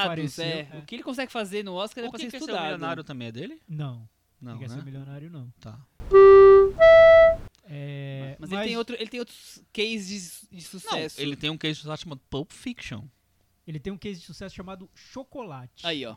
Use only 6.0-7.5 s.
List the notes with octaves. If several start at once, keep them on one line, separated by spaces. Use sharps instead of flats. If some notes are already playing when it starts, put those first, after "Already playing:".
G4
E5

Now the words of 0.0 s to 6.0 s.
apareceu, é. é. O que ele consegue fazer no Oscar é O pra que ser que é ser estudado. milionário também é dele? Não, Não, não quer né? ser milionário, não. Tá.